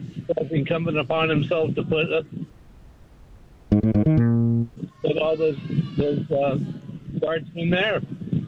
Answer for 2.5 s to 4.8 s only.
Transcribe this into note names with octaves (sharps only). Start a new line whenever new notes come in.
G#2
A2
G#2
D#3
A#2